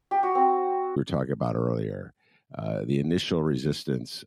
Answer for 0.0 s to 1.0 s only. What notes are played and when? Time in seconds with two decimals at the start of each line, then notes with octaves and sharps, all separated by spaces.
0.11 G4
0.23 F#4
0.35 C4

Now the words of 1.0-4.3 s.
were talking about earlier. Uh, the initial resistance